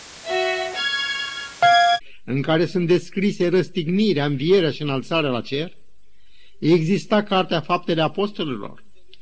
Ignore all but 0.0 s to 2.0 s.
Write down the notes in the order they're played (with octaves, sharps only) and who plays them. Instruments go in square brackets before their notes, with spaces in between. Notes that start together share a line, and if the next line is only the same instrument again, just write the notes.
[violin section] F#4 E5
C#6 F6 G#6
[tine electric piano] F5 [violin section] D6 G#6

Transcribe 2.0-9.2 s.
în care sunt descrise răstignirea, învierea și înalțarea la cer? Exista cartea faptele apostolilor?